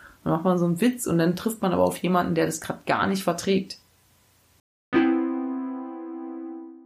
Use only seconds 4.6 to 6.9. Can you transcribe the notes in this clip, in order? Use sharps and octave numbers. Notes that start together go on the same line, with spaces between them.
B3 C4 E4